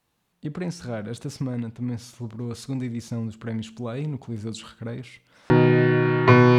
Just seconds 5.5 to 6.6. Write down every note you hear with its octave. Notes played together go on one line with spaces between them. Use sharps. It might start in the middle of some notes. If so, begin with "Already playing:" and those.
Already playing: B2 D#3
B2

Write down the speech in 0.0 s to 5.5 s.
E para encerrar, esta semana também se celebrou a segunda edição dos Prémios Play no Coliseu dos Recreios,